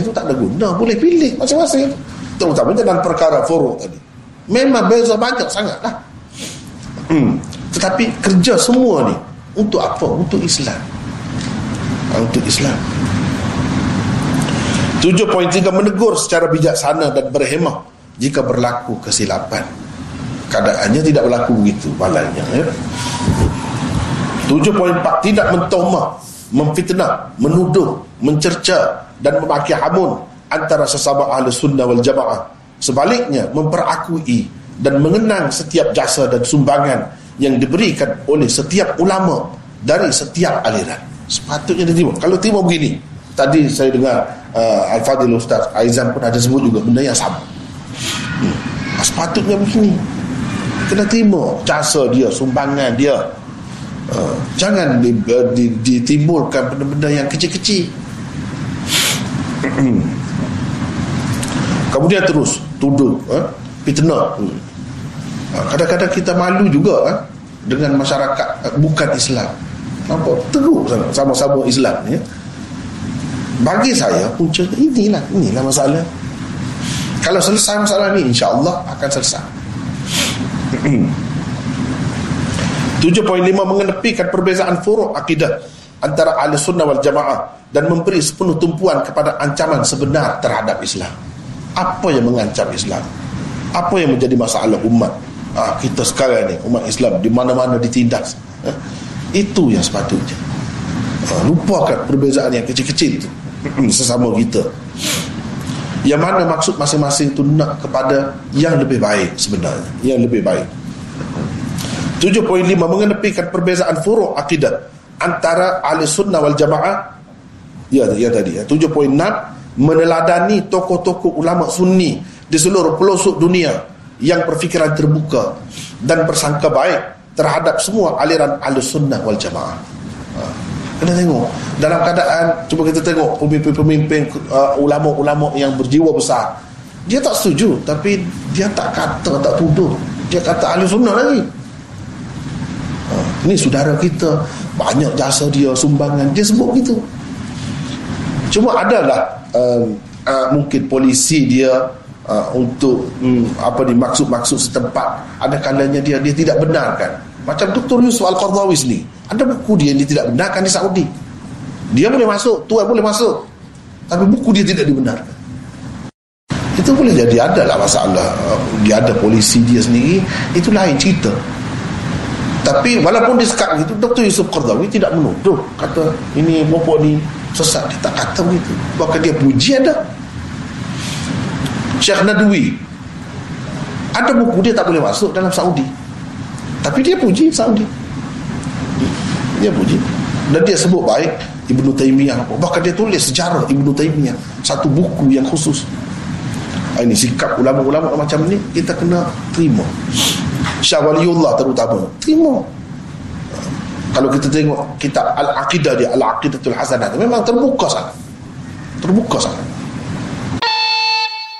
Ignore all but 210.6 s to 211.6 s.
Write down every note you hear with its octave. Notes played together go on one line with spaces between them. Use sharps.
A#4 A5